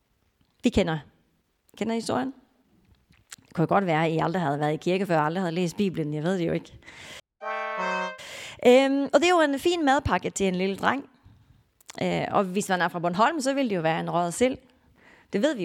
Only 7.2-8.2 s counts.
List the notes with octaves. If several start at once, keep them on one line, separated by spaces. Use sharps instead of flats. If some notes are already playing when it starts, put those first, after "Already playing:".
A3 D#5 G5
F#3 C5